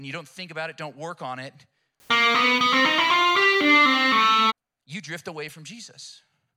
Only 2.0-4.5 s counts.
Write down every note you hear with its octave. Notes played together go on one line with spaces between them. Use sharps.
A#3
B3
B3
C4
D#4
E4
F4
G4
D4
C4
A3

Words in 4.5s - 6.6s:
you drift away from Jesus.